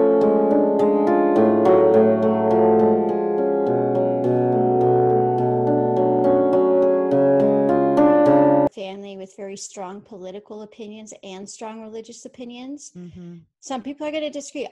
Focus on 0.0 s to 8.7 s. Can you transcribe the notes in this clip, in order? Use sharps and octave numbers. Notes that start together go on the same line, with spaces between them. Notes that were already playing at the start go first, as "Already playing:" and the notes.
Already playing: F3 A3 C#4
G#3
D4
G#3
F4
A2
F#3
A2
A3
F3
G#3
G#4
C#4
B2
F#3
B2
A3
B2
A3
B2
D4
F#3
C#4
F#3
G#4
C#3
G#3
F4
D4
C#3